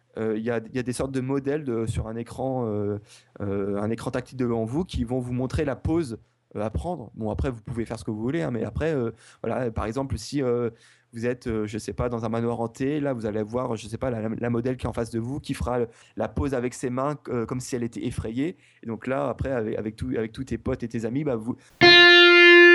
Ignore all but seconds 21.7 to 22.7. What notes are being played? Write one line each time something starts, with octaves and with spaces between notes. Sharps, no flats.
F4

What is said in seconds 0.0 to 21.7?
il y, a, des sortes de modèles sur un écran, un écran tactile devant vous qui vont vous montrer la pose à prendre. Bon, après, vous pouvez faire ce que vous voulez, hein, mais après, euh, voilà, par exemple, si euh, vous êtes, euh, je sais pas, dans un manoir hanté, là, vous allez voir, je sais pas, la, modèle qui est en face de vous, qui fera la pose avec ses mains euh, comme si elle était effrayée. Et donc là, après, avec, avec, avec tous tes potes et tes amis, bah, vous,